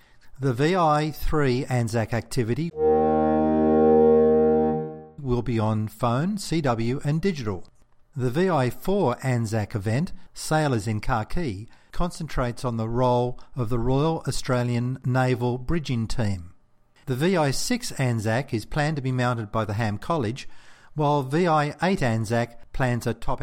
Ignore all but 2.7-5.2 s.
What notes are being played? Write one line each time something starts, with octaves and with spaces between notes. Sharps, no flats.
D#2 D#3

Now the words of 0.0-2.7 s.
The VI3 Anzac activity